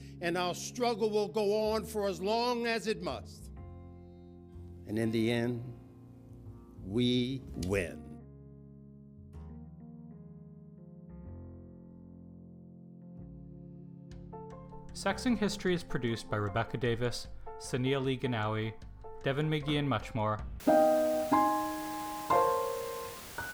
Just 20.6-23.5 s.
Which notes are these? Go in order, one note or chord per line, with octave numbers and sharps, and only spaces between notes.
B3 D#4 D#5 F5 G5
D#4 G#5 C6
A#4 C5 C#5 F5 A5 C6
F#6